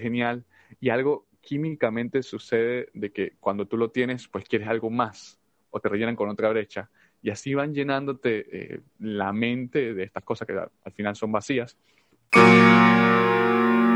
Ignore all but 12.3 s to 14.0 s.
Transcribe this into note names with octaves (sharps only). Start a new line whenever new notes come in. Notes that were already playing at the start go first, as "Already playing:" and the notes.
A#2 F#3 A#3 D6 C#7 D#7